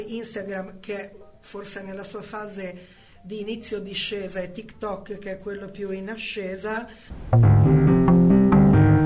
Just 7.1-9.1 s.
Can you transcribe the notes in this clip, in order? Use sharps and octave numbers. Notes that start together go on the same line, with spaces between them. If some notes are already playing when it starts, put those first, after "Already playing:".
A#2
D2 G#2
C3 D#3
C3 F3
C3 F3
C3 G3
D2 G3
G#2 D#3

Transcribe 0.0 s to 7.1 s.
Instagram che forse nella sua fase di inizio discesa e TikTok che è quello più in ascesa,